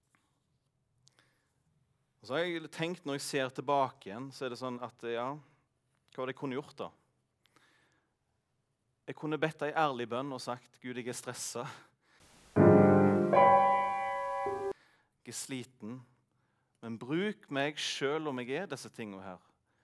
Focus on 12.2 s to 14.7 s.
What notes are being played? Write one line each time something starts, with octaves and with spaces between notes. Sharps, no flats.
G#2 D3 F3 G3
C#5 G5 B5
G4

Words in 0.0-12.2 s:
Og så har jeg tenkt Når jeg ser tilbake igjen, så er det sånn at ja, hva var det jeg kunne gjort, da? Jeg kunne bedt ei ærlig bønn og sagt Gud, jeg er stressa,